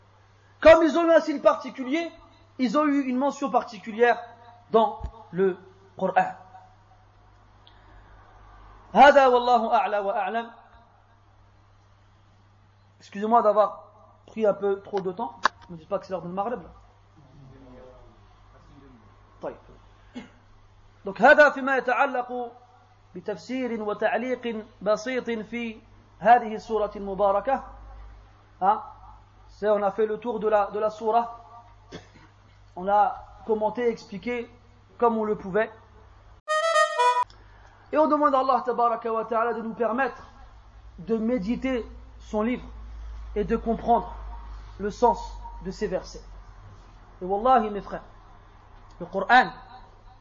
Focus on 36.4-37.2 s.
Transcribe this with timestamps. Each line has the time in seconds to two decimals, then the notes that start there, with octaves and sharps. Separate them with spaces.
36.49 D#5
36.62 E5
36.74 D#5
36.98 B4